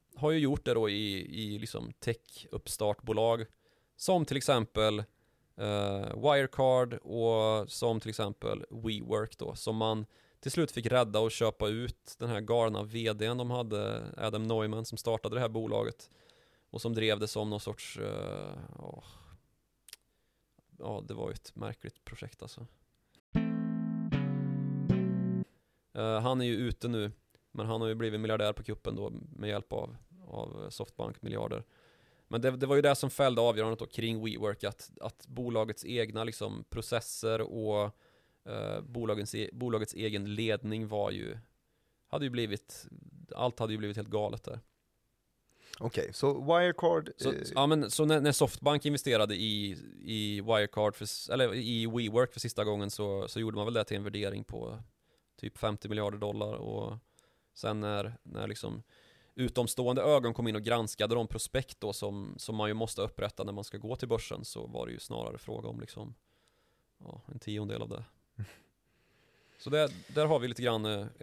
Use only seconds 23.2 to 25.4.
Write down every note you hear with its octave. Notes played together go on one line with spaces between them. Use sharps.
E3 A3 C4
C#3 F#3 B3
B2 F#3 A3 C4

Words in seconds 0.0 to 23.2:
har ju gjort det då i, i liksom tech-uppstartbolag som till exempel eh, Wirecard och som till exempel WeWork då som man till slut fick rädda och köpa ut den här galna vdn de hade, Adam Neumann som startade det här bolaget och som drev det som någon sorts, uh, oh, ja det var ju ett märkligt projekt alltså.